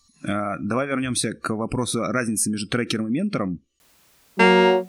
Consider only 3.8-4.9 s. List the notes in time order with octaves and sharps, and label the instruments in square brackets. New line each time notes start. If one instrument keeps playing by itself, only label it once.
[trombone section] F#3 [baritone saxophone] A#3